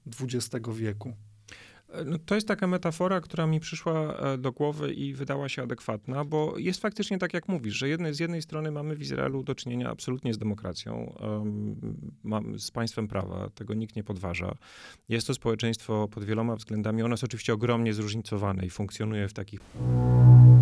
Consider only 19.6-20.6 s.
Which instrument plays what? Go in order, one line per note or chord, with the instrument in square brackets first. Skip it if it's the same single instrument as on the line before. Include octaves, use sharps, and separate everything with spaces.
[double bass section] B1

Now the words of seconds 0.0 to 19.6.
XX wieku. No, to jest taka metafora, która mi przyszła e, do głowy i wydała się adekwatna, bo jest faktycznie tak, jak mówisz, że jednej, z jednej strony mamy w Izraelu do czynienia absolutnie z demokracją, um, z państwem prawa, tego nikt nie podważa. Jest to społeczeństwo pod wieloma względami, ono jest oczywiście ogromnie zróżnicowane i funkcjonuje w takich